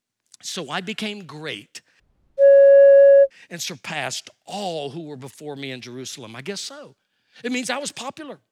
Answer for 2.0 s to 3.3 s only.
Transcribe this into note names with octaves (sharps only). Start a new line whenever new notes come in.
C#5